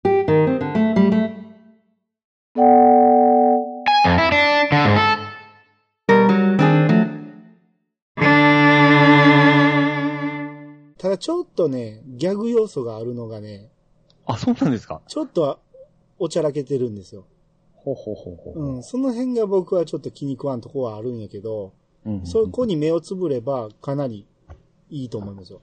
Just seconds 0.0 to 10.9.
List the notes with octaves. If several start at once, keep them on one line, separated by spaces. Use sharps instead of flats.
G4
D#3
C4
D3
A3
G3
A3
B3 A4 D5 F#5 G5
G#5
F2
E4
D4
D3
G#2
A4
B2 G3 A#4
F#3
D#3 C4 D4 G#4
F3 F#3 A3
D3 D4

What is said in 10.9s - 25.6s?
ただちょっとね、ギャグ要素があるのがね、あ、そうなんですか？ちょっとおちゃらけてるんですよ。ほうほうほうほう。うん。その辺が僕はちょっと気に食わんとこはあるんやけど、うん。そこに目をつぶればかなりいいと思いますよ。